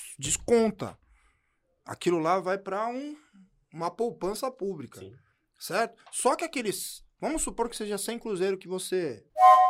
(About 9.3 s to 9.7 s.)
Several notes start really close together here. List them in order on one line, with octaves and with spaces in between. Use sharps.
D#5 F#5 C6